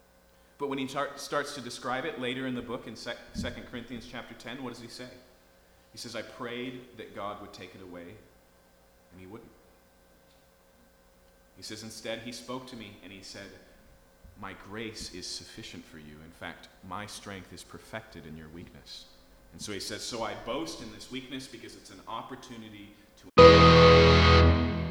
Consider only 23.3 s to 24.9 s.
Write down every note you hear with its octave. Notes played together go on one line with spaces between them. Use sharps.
E2 B2 G#3 B4 D#6